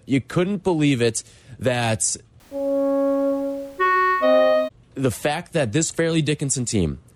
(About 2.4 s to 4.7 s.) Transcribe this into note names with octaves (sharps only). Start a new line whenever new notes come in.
C#4
F#4
C4 D#5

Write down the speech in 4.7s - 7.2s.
the fact that this Fairleigh Dickinson team